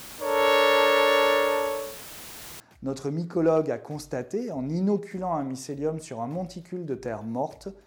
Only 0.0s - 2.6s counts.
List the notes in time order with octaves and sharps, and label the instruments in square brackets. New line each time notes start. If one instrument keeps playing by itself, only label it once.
[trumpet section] D4 A4 A#4 C#5